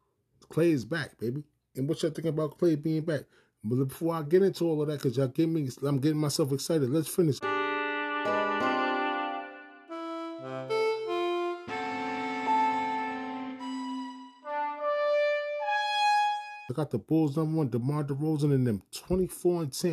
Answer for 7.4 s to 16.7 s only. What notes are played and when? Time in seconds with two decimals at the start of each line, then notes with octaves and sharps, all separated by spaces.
7.43 D4 G4 G#4
8.25 G#3 B4
8.60 C4 F4
9.90 E4
10.41 C3
10.69 A4
11.06 F4
11.68 C4 C#4 A4 F#5
12.47 A5
13.60 C4 B5
14.45 D4
14.79 D5
15.62 G#5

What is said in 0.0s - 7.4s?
Klay is back, baby. And what y'all think about Klay being back? But before I get into all of that, because y'all get me, I'm getting myself excited. Let's finish.